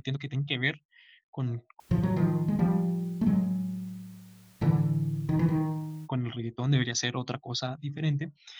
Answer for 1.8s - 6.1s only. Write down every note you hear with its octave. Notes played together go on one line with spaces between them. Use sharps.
A2 F3
F#3
D#3 F3
G#3
F3 G3
A3
A2 F#3 G#3
A2 D3 E3
D#3
E3
D#3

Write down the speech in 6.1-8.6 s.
el reggaetón, debería ser otra cosa diferente,